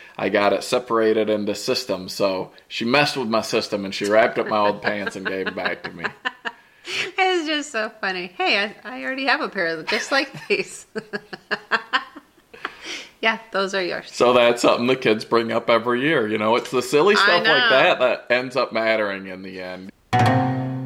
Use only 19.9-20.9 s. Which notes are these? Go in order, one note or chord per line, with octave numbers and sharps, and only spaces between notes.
B2
A#2
C3